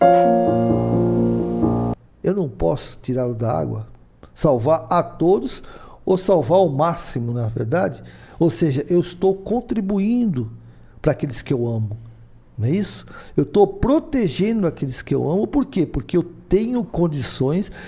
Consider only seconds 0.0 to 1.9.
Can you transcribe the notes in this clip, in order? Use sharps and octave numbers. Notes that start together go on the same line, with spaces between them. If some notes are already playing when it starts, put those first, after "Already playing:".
F3 C#5 F5
A#3
A#2
A#1
F3
A#3
A#2
A#1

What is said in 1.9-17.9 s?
eu não posso tirá-lo da água, salvar a todos ou salvar o máximo, na verdade. Ou seja, eu estou contribuindo para aqueles que eu amo. Não é isso? Eu estou protegendo aqueles que eu amo, por quê? Porque eu tenho condições,